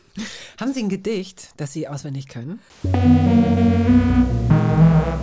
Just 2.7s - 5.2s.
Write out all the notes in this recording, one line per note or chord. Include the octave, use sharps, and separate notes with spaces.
F#2
B3
D#3
F#3 A#3
F#2
A#3
F#2
B1 B3
B1
A#2
D#3 G#3
B1
E3
B1 D#3
E3